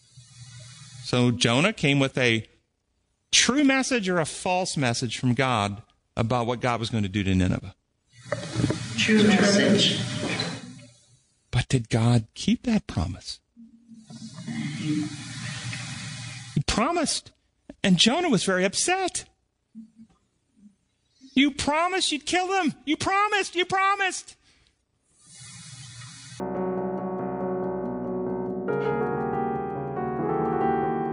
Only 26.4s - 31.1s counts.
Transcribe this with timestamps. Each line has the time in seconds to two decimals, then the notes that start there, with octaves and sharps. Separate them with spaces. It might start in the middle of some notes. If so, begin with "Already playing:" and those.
Already playing: C2 F#3
26.55 F#3
26.77 C2
26.98 F#3
27.19 C2
27.40 F#3
27.62 C2
27.83 B2
28.04 F#3
28.26 C2
28.47 C2
28.68 C#3 G#4 A#4
28.85 D#2 G#4 A#4
29.00 F#4 G#4
29.12 D#2
29.17 G4
29.33 D#2 G4
29.55 D#2
29.75 C#3
29.96 D#2 F#4
30.19 E3 G#4
30.29 G4 A4
30.40 D#2
30.45 G4
30.52 F#4
30.61 D#2 G4
30.82 D#2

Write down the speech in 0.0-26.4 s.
So Jonah came with a true message or a false message from God about what God was going to do to Nineveh. True message. But did God keep that promise? He promised, and Jonah was very upset. You promised you'd kill them. You promised. You promised.